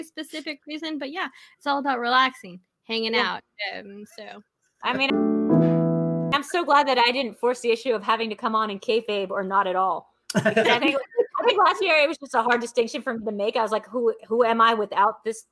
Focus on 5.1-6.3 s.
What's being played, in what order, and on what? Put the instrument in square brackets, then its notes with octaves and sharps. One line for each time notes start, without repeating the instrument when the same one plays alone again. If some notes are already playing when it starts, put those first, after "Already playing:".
Already playing: [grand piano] F#3 A3 D4 G4
E3 B3 E4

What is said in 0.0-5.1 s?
specific reason. But yeah, it's all about relaxing, hanging Yeah. out. Um, so I mean,